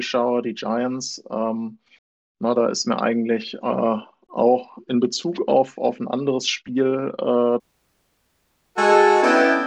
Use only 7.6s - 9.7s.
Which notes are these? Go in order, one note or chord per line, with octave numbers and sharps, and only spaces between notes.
G#3 F#4 A4
B3 C#4 D4 E4 D#5 G5